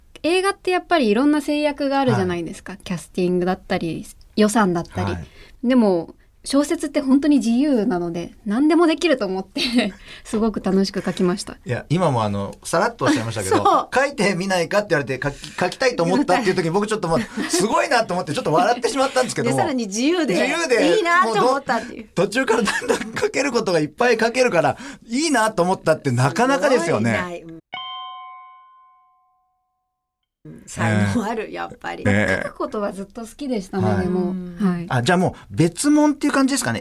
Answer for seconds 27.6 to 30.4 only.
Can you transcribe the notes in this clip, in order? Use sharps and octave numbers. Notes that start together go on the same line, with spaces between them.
F#5 C6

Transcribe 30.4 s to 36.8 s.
うん才能ある、やっぱり。ええ書くことはずっと好きでしたね、はいでも。はい。あ、じゃあもう別物っていう感じですかね。